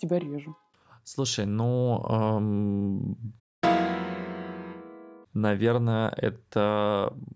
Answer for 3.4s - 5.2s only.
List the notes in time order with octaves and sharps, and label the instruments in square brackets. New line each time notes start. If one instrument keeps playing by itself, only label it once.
[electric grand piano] F2 F3 F#3 [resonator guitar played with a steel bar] G#3 A#3 B3 [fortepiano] E4 [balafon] F5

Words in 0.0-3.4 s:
тебя режем. Слушай, ну, эм,